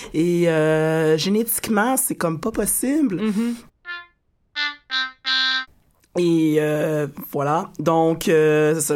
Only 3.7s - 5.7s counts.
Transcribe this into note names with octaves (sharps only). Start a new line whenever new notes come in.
F4
D4
C4
C4